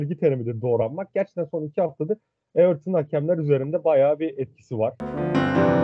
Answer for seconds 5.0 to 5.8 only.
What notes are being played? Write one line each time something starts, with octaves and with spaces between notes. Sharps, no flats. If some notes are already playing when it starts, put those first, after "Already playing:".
Already playing: D2 B3
D3 F3
G1 C4
F2 C3 E3 D4